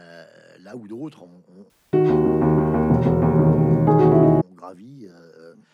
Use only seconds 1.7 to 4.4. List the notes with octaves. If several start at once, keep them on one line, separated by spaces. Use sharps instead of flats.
D#3 F#4
D#2
D#3
D#2
D#3
D#2
E1
E1
D#2
D#3
E1
E1
D#3 G#4
D#2 F#4
E4
D#3 D#4